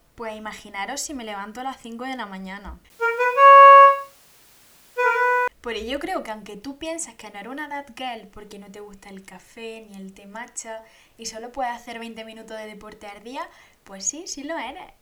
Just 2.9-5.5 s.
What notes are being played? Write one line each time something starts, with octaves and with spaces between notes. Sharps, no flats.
A#4
B4
C#5
B4
A#4
B4